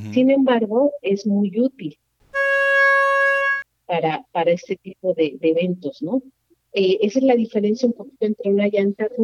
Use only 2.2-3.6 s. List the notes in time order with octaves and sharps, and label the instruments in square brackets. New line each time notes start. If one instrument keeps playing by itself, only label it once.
[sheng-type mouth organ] C#5